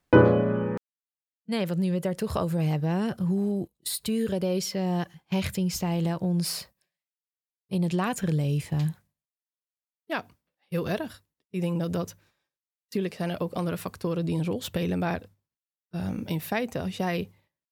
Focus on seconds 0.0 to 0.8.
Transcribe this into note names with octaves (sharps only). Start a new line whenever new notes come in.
A#2 F3 G#3 C#4 B4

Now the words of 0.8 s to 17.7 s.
Nee, want nu we het daar toch over hebben, hoe sturen deze hechtingstijlen ons in het latere leven? Heel erg. Ik denk dat dat... Natuurlijk zijn er ook andere factoren die een rol spelen. Maar ehm, in feite, als jij